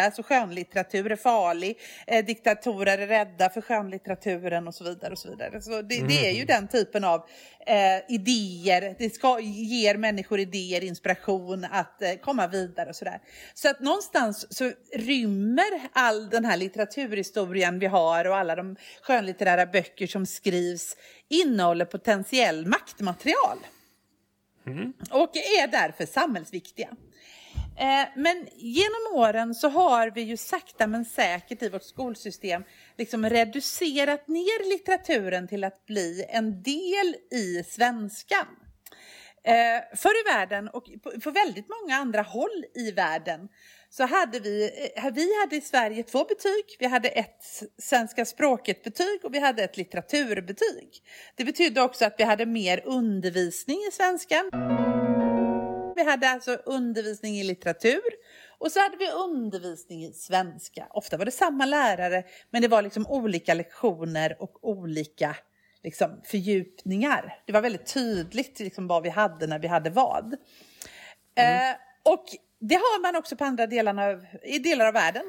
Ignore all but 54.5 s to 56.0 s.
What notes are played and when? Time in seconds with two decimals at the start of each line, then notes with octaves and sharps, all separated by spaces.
54.53 B2 E5
54.69 A#3 C#5
54.78 B4
54.86 B2
55.04 A#3
55.19 A#2 A#4
55.37 F#4